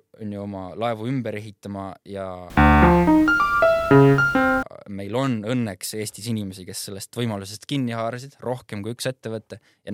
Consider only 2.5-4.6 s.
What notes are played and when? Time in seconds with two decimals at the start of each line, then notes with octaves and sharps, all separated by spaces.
2.57 D2
2.82 F3
3.07 D#4
3.28 F6
3.40 D6
3.62 E5
3.91 C#3
4.18 F6
4.35 C4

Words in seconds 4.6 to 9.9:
meil on õnneks Eestis inimesi, kes sellest võimalusest kinni haarasid, rohkem kui üks ettevõte ja